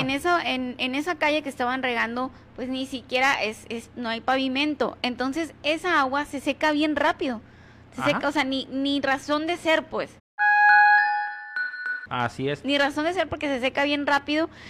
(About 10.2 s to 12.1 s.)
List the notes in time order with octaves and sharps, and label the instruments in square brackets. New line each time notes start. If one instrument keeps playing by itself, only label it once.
[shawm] G#5 [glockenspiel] F#6
[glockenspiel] F#6
A6
F#6
F#6
F#6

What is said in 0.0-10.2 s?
en eso, en, en esa calle que estaban regando, pues ni siquiera es, es, no hay pavimento. Entonces, esa agua se seca bien rápido. Se seca, o sea, ni, ni razón de ser, pues.